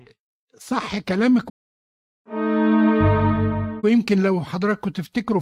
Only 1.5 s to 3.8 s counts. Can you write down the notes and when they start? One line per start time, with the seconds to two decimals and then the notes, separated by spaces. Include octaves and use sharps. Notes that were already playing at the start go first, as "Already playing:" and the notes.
2.29 A3 D#4
3.00 G1 G#2